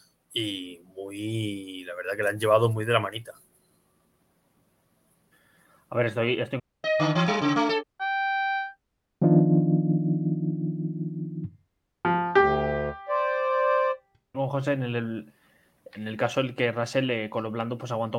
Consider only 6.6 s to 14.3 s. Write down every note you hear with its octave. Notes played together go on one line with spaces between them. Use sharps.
D#5
D3
E3
G3
C#3
A3
A4
G5
D#3 F3 B3 D4 D#4 F4
F3
D2 G4
C5 D5